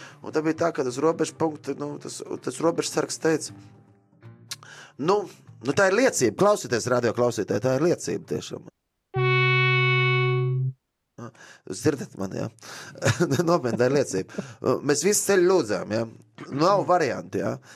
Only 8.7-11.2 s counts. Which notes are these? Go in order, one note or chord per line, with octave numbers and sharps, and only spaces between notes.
C3 F#4